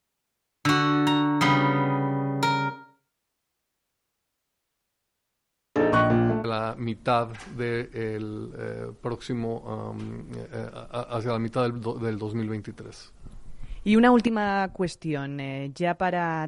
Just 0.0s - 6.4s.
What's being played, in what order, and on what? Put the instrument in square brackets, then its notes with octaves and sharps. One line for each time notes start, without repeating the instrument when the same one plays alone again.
[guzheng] D3 F#4
A#5
C#3 G3 B3
A#4
[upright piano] A#1 D#4 [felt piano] A4
[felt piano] A#1 [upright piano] D#5 C#6 F#6
[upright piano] A#2
A3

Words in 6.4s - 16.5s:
la mitad del próximo um, hacia la mitad del, del 2023 Y una última cuestión, eh, ya para